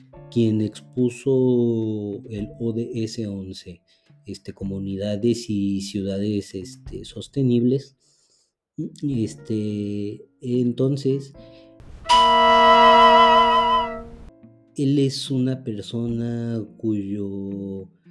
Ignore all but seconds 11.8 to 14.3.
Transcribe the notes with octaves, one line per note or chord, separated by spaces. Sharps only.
A#3 E5 B5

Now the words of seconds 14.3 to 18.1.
él es una persona cuyo